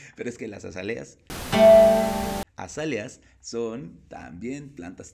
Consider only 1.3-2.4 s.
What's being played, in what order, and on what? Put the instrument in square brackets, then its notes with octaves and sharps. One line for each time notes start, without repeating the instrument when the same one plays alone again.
[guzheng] G3 A3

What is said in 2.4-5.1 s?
azaleas son también plantas